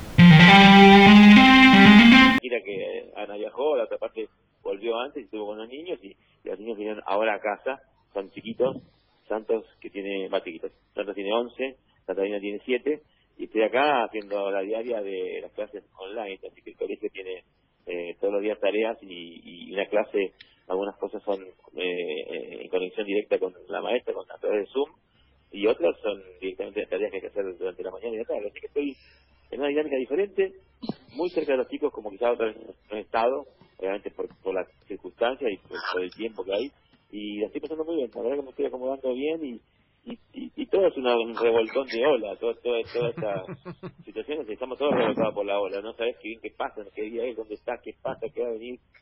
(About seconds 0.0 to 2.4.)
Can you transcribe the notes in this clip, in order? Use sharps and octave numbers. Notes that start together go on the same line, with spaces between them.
F3
D#3
F3
G3
G#3
C4
G3
G#3
A#3
C4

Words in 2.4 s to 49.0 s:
gira que Ana viajó, la otra parte volvió antes y estuvo con los niños, y los niños vinieron ahora a casa, son chiquitos, Santos que tiene, más chiquitos, Santos tiene 11, Catalina tiene 7, y estoy acá haciendo la diaria de las clases online, así que el colegio tiene eh, todos los días tareas y, y, una clase, algunas cosas son eh, en conexión directa con la maestra, con a través de Zoom, y otras son directamente tareas que hay que hacer durante la mañana y la tarde, así que estoy en una dinámica diferente, muy cerca de los chicos como quizás otra vez no he estado, obviamente por, por las circunstancias y por, el tiempo que hay, y la estoy pasando muy bien, la verdad que me estoy acomodando bien y, y, y, todo es una, un revoltón de ola, todo, todo, toda esta situación, estamos todos revoltados por la ola, no sabes qué bien qué pasa, qué día es, dónde está, qué pasa, qué va a venir,